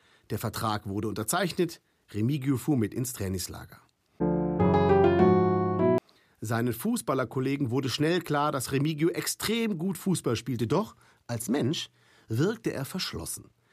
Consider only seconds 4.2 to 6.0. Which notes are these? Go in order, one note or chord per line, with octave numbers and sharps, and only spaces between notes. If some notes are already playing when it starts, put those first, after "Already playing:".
Already playing: D2 D3 F3
F#2 C#3 E3 G#4
G#4
G4
F4
G#2 F3 F#4
B2 F#3 E4